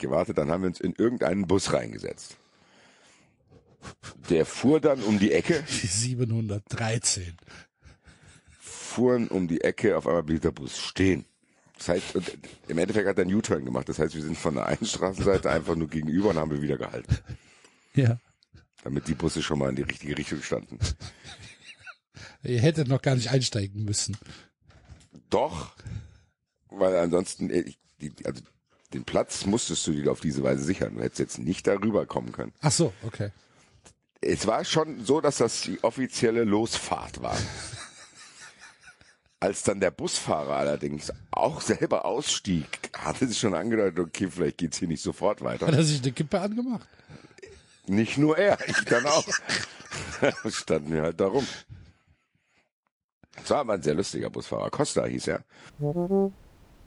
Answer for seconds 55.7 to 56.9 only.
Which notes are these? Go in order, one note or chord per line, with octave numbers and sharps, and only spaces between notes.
D3
F3
G3